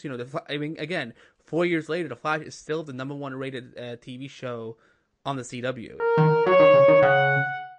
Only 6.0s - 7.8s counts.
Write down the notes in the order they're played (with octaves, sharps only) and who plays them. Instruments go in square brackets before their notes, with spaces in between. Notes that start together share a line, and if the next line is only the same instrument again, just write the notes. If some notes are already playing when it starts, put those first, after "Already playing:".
Already playing: [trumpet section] A#4
[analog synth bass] D#3
[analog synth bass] F#3 [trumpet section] C#5
[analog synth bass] D#3
C#3
D#3
[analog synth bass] C#3 [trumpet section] F#5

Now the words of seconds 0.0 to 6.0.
You know, the I mean, again, four years later, The Flash is still the number one rated uh, TV show on the CW.